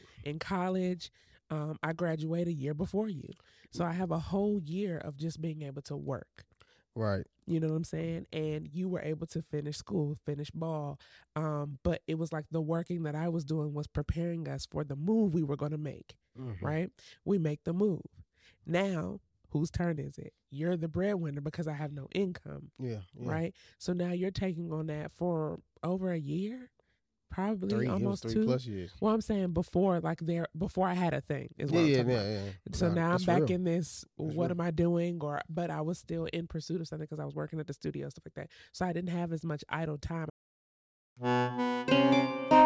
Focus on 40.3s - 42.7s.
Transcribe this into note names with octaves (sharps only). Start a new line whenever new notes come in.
B2
B3
C3 C#4 C5
D6
C4 D#4